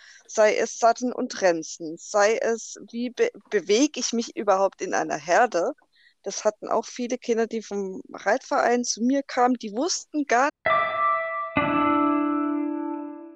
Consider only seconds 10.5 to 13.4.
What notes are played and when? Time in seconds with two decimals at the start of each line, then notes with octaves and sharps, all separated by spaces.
10.66 E5 D6
11.57 D4 E4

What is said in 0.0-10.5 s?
sei es Satteln und Renzen, sei es, wie be bewege ich mich überhaupt in einer Herde. Das hatten auch viele Kinder, die vom Reitverein zu mir kamen, die wussten gar